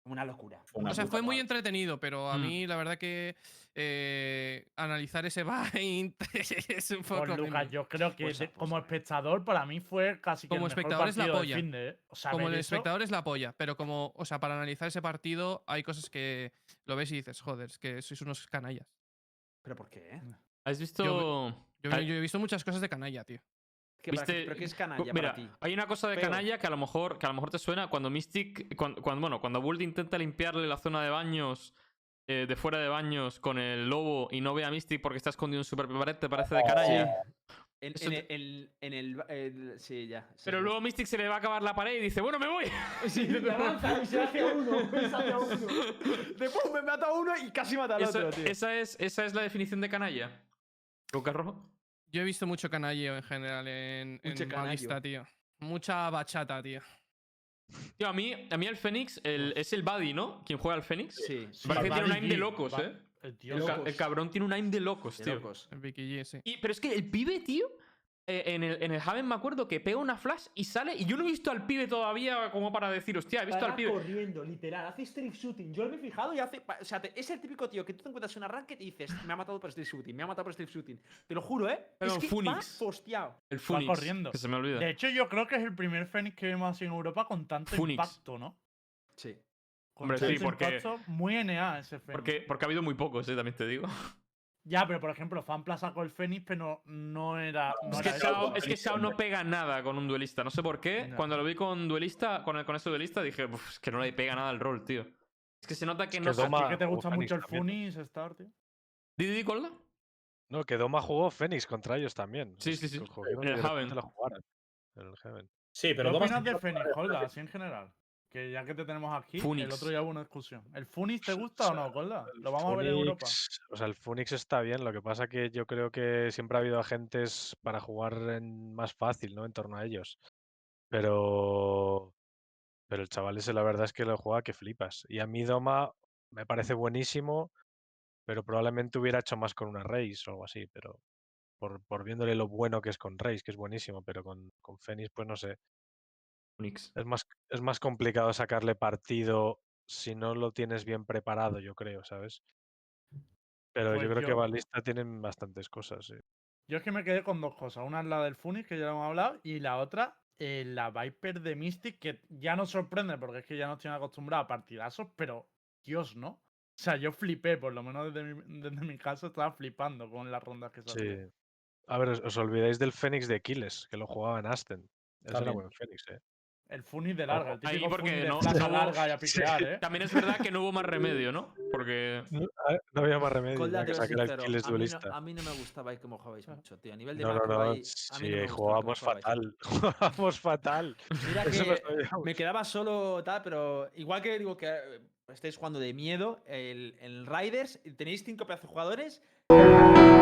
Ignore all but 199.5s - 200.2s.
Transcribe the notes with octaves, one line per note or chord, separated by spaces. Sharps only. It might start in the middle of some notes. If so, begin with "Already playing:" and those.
Already playing: E2 B4
B2 F#3
E2
B2 F#3 E4